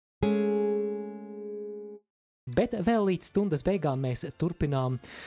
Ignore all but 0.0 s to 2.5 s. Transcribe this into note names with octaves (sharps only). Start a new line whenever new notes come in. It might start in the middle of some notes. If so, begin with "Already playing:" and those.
G#3 A3 C#4 G#4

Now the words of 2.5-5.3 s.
Bet vēl līdz stundas beigām mēs turpinām